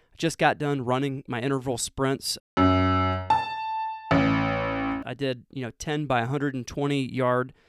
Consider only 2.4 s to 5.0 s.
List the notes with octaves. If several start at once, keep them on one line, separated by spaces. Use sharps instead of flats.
F#2
A5
A1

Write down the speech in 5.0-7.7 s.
I did, you know, 10 by 120 yard